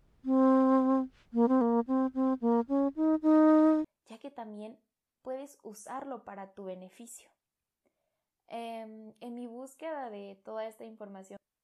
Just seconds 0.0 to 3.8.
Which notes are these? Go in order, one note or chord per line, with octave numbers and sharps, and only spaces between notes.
C4
A#3
C4
A#3
C4
C4
A#3
C#4
D#4
D#4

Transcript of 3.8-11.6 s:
ya que también puedes usarlo para tu beneficio. Em, en mi búsqueda de toda esta información,